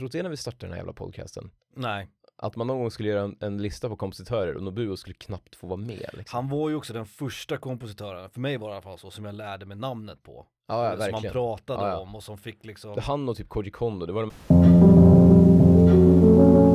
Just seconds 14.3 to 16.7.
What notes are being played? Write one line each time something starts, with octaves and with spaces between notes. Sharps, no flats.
F2
F2
G3
F2
F2
G3
G3
F2
A4
F#4
C#4
A3
C#4
C#4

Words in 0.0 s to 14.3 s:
trott det när vi startade den här jävla podcasten? Nej. Att man någon gång skulle göra en, en lista på kompositörer och Nobuo skulle knappt få vara med liksom. Han var ju också den första kompositören, för mig var det i alla fall så, som jag lärde mig namnet på. Ja, ja som man verkligen. pratade Ja, ja. om och som fick liksom Han och typ Koji Kondo, det var de